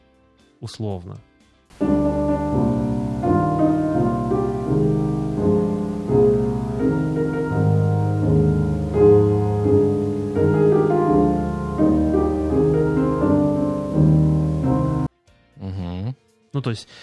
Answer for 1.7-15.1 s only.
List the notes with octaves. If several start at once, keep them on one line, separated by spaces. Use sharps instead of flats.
D2 D3 G3 D4
D4
D4
C2 A#2 G3
G2 D#3 G3 F4
D#4
C2 A#2 G3 F4
G4
C2 C3 D#3 G#3
G2 F3 G#3
C2 A#2 G#3 G#4
F2 C3 D#3 A#4
A#4
A#4
G#2 D#3 G3
D#2 D3 G#3
G#2 F3 G#3 G#4
G2 D3 G#3 G#4
G2 D#3 G#3 A#4
G#4
G4
F4
D2 D3 F3 G#3
D#2 D#3 G3 D#4
G4
C2 C3 D#3 G#4
A#4
C4
G2 D3 G3 D4
C4
D#2 D#3 G3
C2 C3 D#3 C4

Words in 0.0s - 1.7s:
Условно.